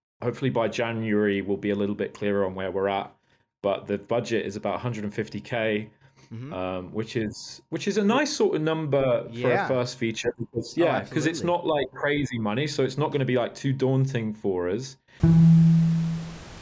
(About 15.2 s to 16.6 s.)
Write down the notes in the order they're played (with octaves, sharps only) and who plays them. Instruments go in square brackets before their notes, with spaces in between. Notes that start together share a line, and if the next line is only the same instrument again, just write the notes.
[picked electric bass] E3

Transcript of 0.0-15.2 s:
hopefully by January, we'll be a little bit clearer on where we're at. But the budget is about 150K mm-hmm. um, which is which is a nice sort of number for yeah. a first feature because oh, yeah, because oh, it's not like crazy money, so it's not going to be like too daunting for us.